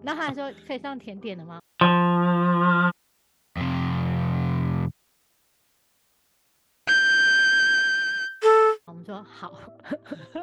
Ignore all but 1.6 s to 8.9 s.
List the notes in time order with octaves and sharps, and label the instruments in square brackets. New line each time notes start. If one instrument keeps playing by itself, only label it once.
[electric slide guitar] F3
[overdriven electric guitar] F2 C3
[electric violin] G6
[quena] A4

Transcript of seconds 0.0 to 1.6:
那他还说可以上甜点的吗？